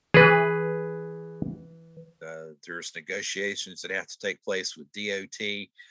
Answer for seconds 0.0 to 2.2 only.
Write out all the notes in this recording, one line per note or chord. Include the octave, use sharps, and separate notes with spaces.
E3 G#4 B4